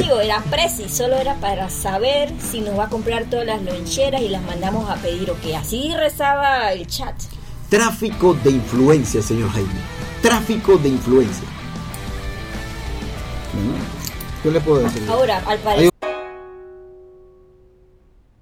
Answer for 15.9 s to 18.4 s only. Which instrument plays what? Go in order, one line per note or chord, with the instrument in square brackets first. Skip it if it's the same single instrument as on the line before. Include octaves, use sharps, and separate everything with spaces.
[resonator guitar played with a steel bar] C4 F#4 D#5 G#5